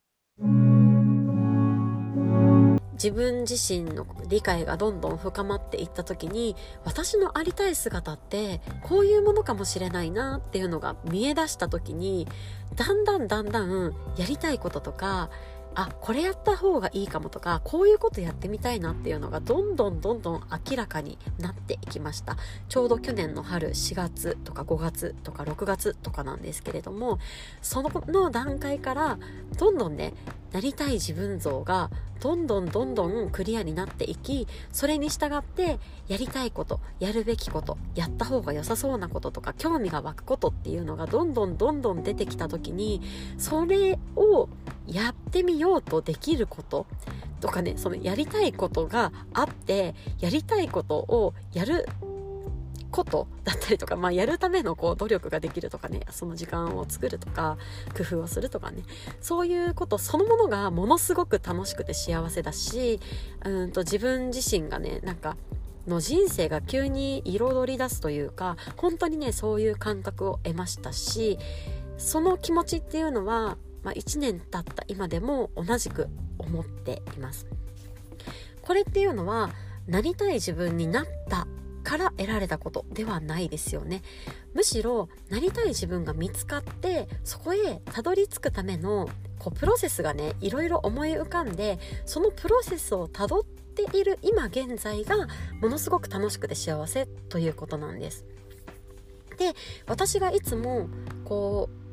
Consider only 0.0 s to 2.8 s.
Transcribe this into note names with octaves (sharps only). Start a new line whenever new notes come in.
B2 G#3 C#4
A2 F#3 C#4
A2 F#3 C#4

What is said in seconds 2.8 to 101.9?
自分自身の理解がどんどん深まっていった時に私のありたい姿ってこういうものかもしれないなっていうのが見え出した時にだんだんだんだんやりたいこととかあこれやった方がいいかもとかこういうことやってみたいなっていうのがどんどんどんどん明らかになっていきました。ちょうど去年の春4月とか5月とか6月とかなんですけれども そのの段階からどんどんねなりたい自分像がどんどんどんどんクリアになっていきそれに従ってやりたいことやるべきことやった方が良さそうなこととか興味が湧くことっていうのがどんどんどんどん出てきた時にそれをやってみようとできることとかねそのやりたいことがあってやりたいことをやることだったりとか、まあ、やるためのこう努力ができるとかねその時間を作るとか工夫をするとかねそういうことそのものがものすごく楽しくて幸せだしうんと自分自身がねなんかの人生が急に彩り出すというか本当にねそういう感覚を得ましたし その気持ちっていうのはまあ、1年経った今でも同じく 思っています。これっていうのはなりたい自分になったから得られたことではないですよねむしろなりたい自分が見つかってそこへたどり着くためのこうプロセスがねいろいろ思い浮かんでそのプロセスをたどっている今現在がものすごく楽しくて幸せということなんです。で私がいつもこ